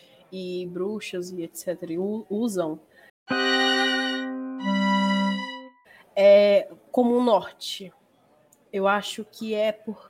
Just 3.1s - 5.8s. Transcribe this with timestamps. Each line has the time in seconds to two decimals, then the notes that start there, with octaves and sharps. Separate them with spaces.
3.31 C4 G4 D#5 F#5 F#6 A#6
4.62 G3 B5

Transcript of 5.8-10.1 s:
é como um norte. Eu acho que é